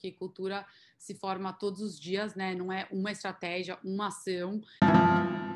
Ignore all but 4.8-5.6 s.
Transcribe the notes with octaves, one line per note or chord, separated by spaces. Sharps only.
F3
E3
F3